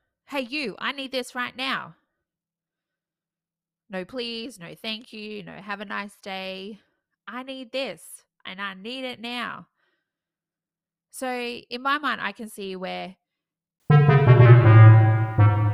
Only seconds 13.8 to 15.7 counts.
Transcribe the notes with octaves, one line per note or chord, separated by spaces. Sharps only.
D3
C#3
B2
B2
A#2
A2
G#2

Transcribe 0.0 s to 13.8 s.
Hey, you, I need this right now. No, please, no, thank you, no, have a nice day. I need this and I need it now. So, in my mind, I can see where,